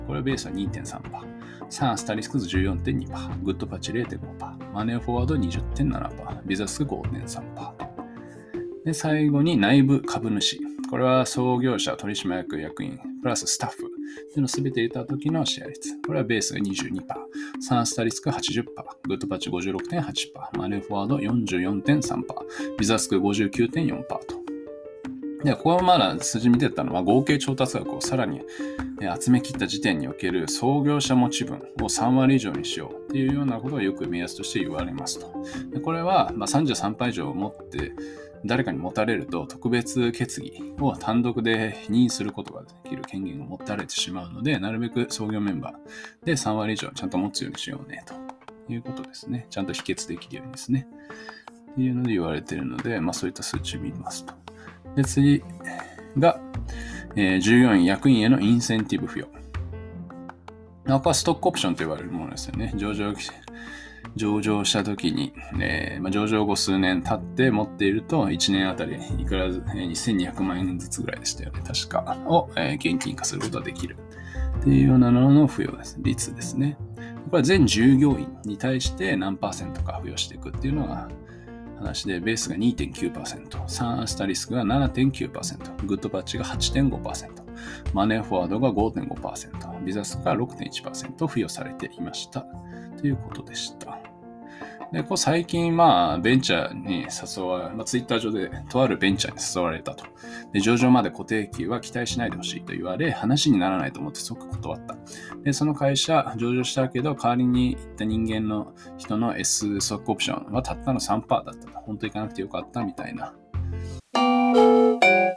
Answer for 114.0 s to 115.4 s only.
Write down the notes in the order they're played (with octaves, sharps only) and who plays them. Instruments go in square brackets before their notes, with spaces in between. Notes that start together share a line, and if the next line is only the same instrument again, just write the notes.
[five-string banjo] A#3 [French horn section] B3 [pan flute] G5
[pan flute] A4 [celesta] B4 G#5
[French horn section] F3 G3 [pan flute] C#5 [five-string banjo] F#5 [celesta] D7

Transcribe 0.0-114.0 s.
これベースは2.3%。3アスタリスクズ14.2%。グッドパッチ0.5%。マネーフォワード20.7%。ビザスク5.3%。で、最後に内部株主。これは創業者、取締役、役員、プラススタッフ。っていうのを全て入れた時のシェア率。これはベースが22%。サンスタリスク80%。グッドパッチ56.8%。マネーフォワード44.3%。ビザスク59.4%と。で、ここはまだ数字見てたのは合計調達額をさらに 集め切った時点における創業者持ち分を3割以上にしようっていうようなことをよく目安として言われますと。でこれは、まあ、33%以上を持って 誰かに持たれると特別決議を単独で否認することができる権限を持たれてしまうので、なるべく創業メンバーで3割以上ちゃんと持つようにしようねと いうことですね。ちゃんと否決できるようにですね。っていうので言われているので、まあそういった数値を見ますと。で、次が、えー従業員、役員へのインセンティブ付与。ここはストックオプションと言われるものですよね。上場、上場した時に、えーまあ、上場後数年経って持っていると、1年あたりいくらず、えー2200万円ずつぐらいでしたよね。確か。を、えー現金化することができる。っていうようなのの付与です。率ですね。これは全従業員に対して何パーセントか付与していくっていうのが 話で、ベースが2.9%、サンアスタリスクが7.9%、グッドパッチが8.5%、マネーフォワードが5.5%、ビザスが6.1%付与されていました。ということでした。で、こう最近、まあ、ベンチャーに誘われ、まあ、ツイッター上でとあるベンチャーに誘われたと。で、上場まで固定給は期待しないでほしいと言われ、話にならないと思って即断った。で、その会社、上場したけど、代わりに行った人間の人の S ストックオプションはたったの3%だった。本当行かなくてよかったみたいな